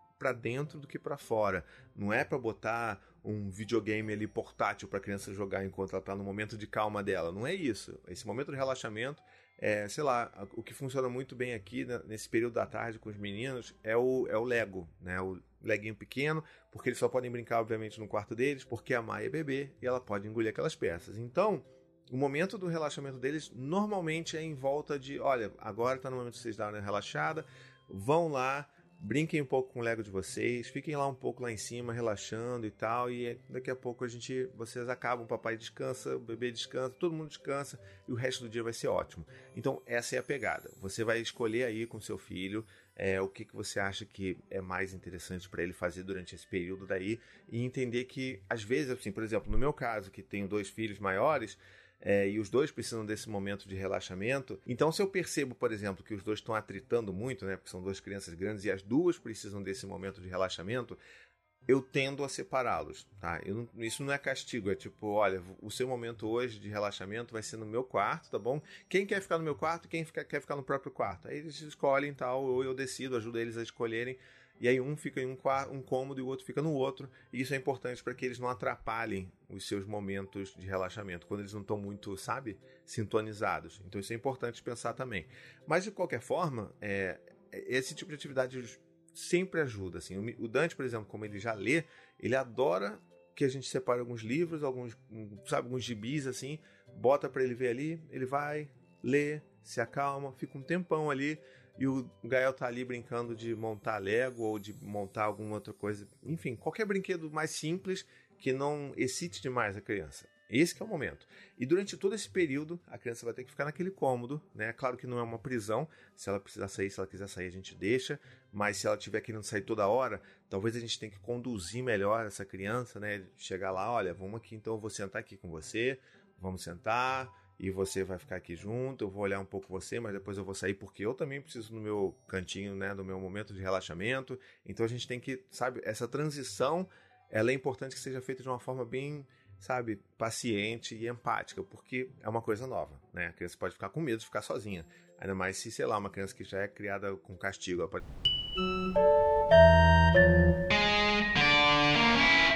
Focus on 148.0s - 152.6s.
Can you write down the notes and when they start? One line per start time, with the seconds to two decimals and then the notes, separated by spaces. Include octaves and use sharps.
148.25 F#7
148.57 F#3 E6
148.96 A4 D5
149.51 E2 E5 A#5 G6
150.15 E2 F3 C#5 A6
150.71 G#3
151.37 D3 D5
151.96 D#2 A#3
152.16 C#4 E4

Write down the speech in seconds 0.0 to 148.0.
para dentro do que para fora. Não é para botar um videogame ali portátil para a criança jogar enquanto ela está no momento de calma dela. Não é isso. Esse momento de relaxamento é, sei lá, o que funciona muito bem aqui né, nesse período da tarde com os meninos é o, é o Lego, né? O leguinho pequeno, porque eles só podem brincar, obviamente, no quarto deles, porque a Maia é bebê e ela pode engolir aquelas peças. Então, o momento do relaxamento deles normalmente é em volta de: olha, agora está no momento de vocês darem uma relaxada, vão lá, brinquem um pouco com o Lego de vocês, fiquem lá um pouco lá em cima, relaxando e tal, e daqui a pouco a gente, vocês acabam, o papai descansa, o bebê descansa, todo mundo descansa e o resto do dia vai ser ótimo. Então essa é a pegada. Você vai escolher aí com seu filho é, o que, que você acha que é mais interessante para ele fazer durante esse período daí e entender que às vezes, assim, por exemplo, no meu caso que tenho dois filhos maiores é, e os dois precisam desse momento de relaxamento. Então, se eu percebo, por exemplo, que os dois estão atritando muito, né, porque são duas crianças grandes e as duas precisam desse momento de relaxamento, eu tendo a separá-los, tá? Isso não é castigo, é tipo, olha, o seu momento hoje de relaxamento vai ser no meu quarto, tá bom? Quem quer ficar no meu quarto, quem fica, quer ficar no próprio quarto. Aí eles escolhem tal, ou eu decido, ajudo eles a escolherem e aí um fica em um, um cômodo e o outro fica no outro. E isso é importante para que eles não atrapalhem os seus momentos de relaxamento, quando eles não estão muito, sabe, sintonizados. Então isso é importante pensar também. Mas de qualquer forma, é, esse tipo de atividade sempre ajuda. Assim. O Dante, por exemplo, como ele já lê, ele adora que a gente separe alguns livros, alguns, sabe, alguns gibis assim, bota para ele ver ali, ele vai, lê, se acalma, fica um tempão ali e o Gael tá ali brincando de montar Lego ou de montar alguma outra coisa. Enfim, qualquer brinquedo mais simples que não excite demais a criança. Esse é o momento. E durante todo esse período, a criança vai ter que ficar naquele cômodo, né? Claro que não é uma prisão. Se ela precisar sair, se ela quiser sair, a gente deixa. Mas se ela tiver querendo sair toda hora, talvez a gente tenha que conduzir melhor essa criança, né? Chegar lá, olha, vamos aqui, então eu vou sentar aqui com você, vamos sentar, e você vai ficar aqui junto, eu vou olhar um pouco você, mas depois eu vou sair porque eu também preciso no meu cantinho, né, do meu momento de relaxamento. Então a gente tem que, sabe, essa transição, ela é importante que seja feita de uma forma bem, sabe, paciente e empática, porque é uma coisa nova, né? A criança pode ficar com medo de ficar sozinha. Ainda mais se, sei lá, uma criança que já é criada com castigo, ela pode